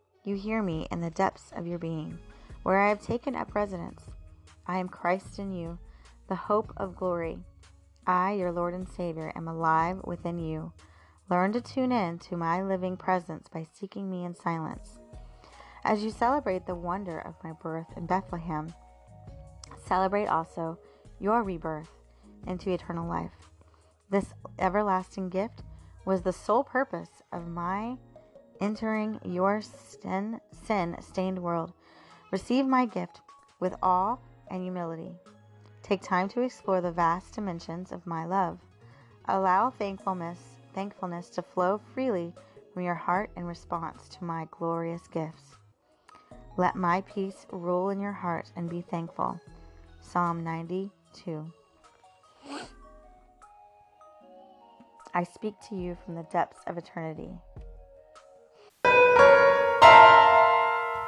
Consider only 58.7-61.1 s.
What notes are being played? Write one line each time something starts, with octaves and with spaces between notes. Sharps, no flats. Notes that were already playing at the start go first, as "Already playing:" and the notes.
B4
A#4 C#5
A#4 E5 F5 A5 A#5 C6